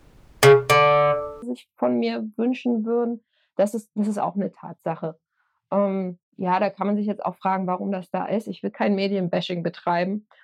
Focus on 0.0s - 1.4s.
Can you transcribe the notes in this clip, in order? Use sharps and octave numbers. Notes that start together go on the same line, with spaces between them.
C#3
D3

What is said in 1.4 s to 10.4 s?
sich von mir wünschen würden. Das ist, das ist auch eine Tatsache. Ähm, ja, da kann man sich jetzt auch fragen, warum das da ist. Ich will kein Medienbashing betreiben.